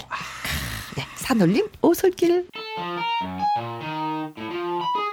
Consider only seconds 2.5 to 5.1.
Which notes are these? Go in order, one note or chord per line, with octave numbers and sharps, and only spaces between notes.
A4
F3
A#4
F#2
G#5
A#2
D#3
A2
F3
B5
G#4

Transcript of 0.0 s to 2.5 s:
아. 네, 산울림 오솔길